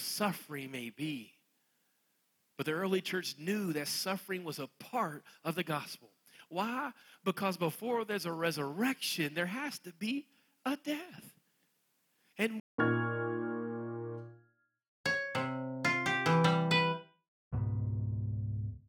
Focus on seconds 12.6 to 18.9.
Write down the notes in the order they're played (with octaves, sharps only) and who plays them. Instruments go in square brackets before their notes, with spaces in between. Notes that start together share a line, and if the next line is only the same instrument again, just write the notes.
[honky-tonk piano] A#2 D#4 C#6 F6 G#6
[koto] C#5
C3
F4
G4
E3
G3
B4
[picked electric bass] C#2 G#2 B2